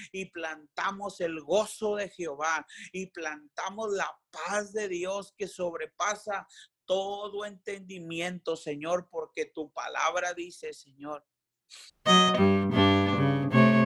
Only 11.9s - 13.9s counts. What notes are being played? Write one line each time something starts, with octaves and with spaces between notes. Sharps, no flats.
F#3 D#5
G2 G3
G2 D4
C#3
C3 A3 C#5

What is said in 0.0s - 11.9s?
y plantamos el gozo de Jehová y plantamos la paz de Dios que sobrepasa todo entendimiento, Señor, porque tu palabra dice, Señor,